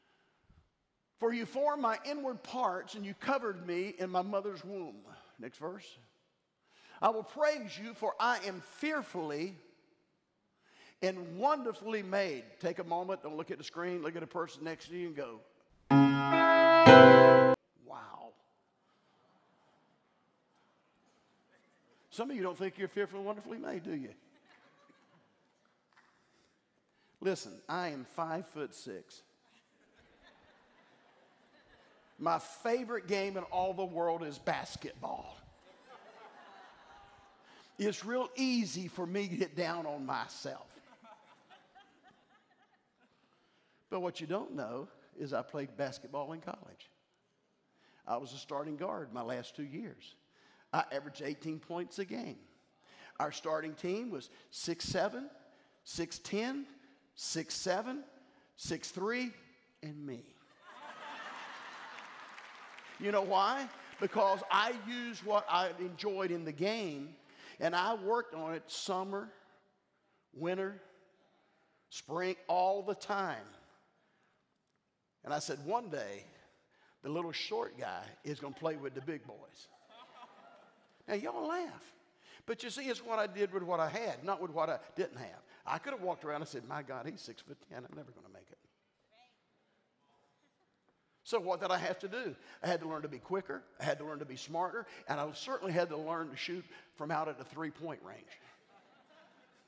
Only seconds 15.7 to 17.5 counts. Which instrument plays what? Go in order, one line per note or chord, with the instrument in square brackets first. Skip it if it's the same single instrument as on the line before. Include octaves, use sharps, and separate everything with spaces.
[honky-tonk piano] C#3
[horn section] E4
[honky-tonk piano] C3 [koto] C4 B4